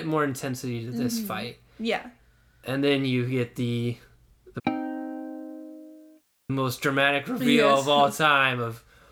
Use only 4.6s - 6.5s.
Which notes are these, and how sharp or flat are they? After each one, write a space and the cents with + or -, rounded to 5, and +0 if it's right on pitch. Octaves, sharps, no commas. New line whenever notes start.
C4 +0 D#4 +0 G5 -10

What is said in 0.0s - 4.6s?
more intensity to this Mm-hmm. fight. Yeah, And then you get the the